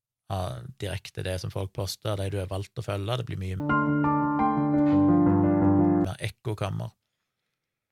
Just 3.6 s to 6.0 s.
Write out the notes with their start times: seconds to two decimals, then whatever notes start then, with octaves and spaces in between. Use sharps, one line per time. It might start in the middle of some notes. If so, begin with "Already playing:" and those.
Already playing: D3 D4
3.69 A3 C6 F6
3.87 D3
4.04 D4 A5 D6
4.22 D3
4.39 A3 G5 C6
4.56 D3
4.73 D4
4.92 G2
5.08 F3
5.26 G2
5.44 D4
5.61 G2
5.79 F3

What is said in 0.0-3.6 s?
av direkte det som folk poster, de du har valgt å følge, det blir mye